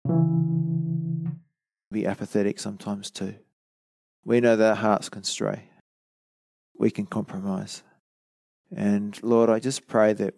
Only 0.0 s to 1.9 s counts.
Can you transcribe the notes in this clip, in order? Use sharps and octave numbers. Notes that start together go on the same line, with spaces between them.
C#3 E3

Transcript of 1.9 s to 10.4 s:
be apathetic sometimes too. We know that our hearts can stray, we can compromise. And Lord, I just pray that